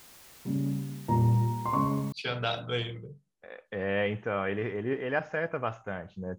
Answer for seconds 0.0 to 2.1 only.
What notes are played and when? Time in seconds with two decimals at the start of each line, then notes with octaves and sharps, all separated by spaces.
0.45 C#3 G3 A#3
1.08 A#2 G3 A#3 A#5
1.66 C6
1.73 C#3 G#3 C#6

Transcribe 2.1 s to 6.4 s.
tinha dado ainda. É, então, ele, ele, ele acerta bastante, né?